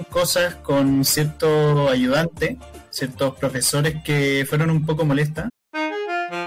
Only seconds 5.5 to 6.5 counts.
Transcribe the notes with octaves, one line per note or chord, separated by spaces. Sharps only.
D#4
G#4
F4
F3